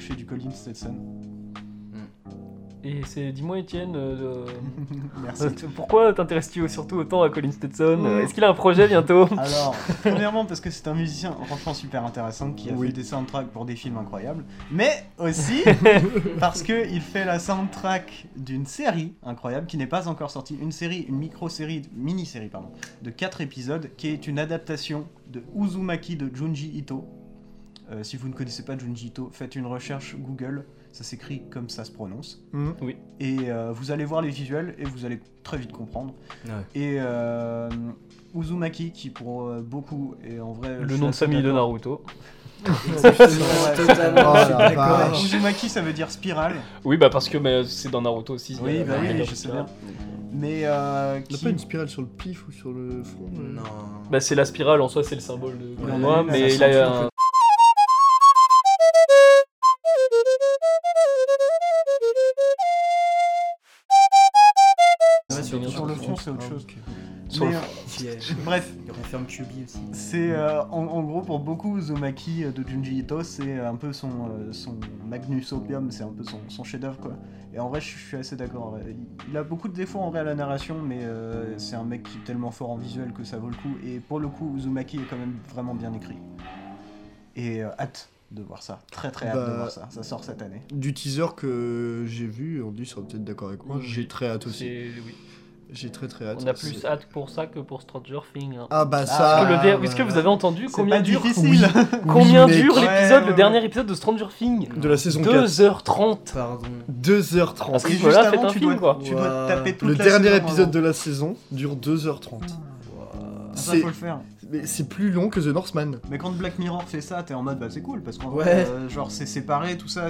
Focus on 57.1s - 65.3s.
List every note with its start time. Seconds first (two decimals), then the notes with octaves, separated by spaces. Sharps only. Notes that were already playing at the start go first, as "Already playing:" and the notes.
57.19 C6
57.33 C6
57.41 A#5
57.49 G#5
57.58 A#5
57.77 G#5
57.88 C6
57.98 C#6
58.09 C6
58.21 C#6
58.35 C6
58.50 C6
58.65 G5
58.79 E5
58.94 E5
59.09 C#5
59.63 C6
59.85 E5
59.96 C5
60.11 A#4
60.25 C5
60.40 C#5
60.62 E5
60.84 F5
60.95 E5
61.05 C#5
61.16 C5
61.27 C#5
61.39 C#5
61.49 E5
61.60 F5
61.71 E5
61.86 C#5
62.01 A#4
62.15 C5
62.37 C#5
62.59 G5
62.63 F5
63.91 G5
64.12 G5
64.34 G#5
64.56 G5
64.78 F5
65.00 E5